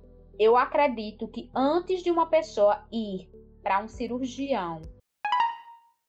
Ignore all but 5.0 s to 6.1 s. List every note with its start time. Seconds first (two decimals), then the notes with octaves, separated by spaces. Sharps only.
5.25 G#5
5.32 B5
5.40 A#5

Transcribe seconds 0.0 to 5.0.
Eu acredito que antes de uma pessoa ir para um cirurgião,